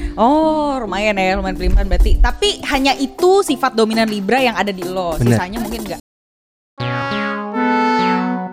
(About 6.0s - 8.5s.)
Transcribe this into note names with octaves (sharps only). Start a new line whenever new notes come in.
B2 C#4
G#3
B3 A4
F#3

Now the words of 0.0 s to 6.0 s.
Oh, lumayan ya, lumayan pelimpan berarti. Tapi hanya itu sifat dominan Libra yang ada di lo. Bener. Sisanya mungkin enggak.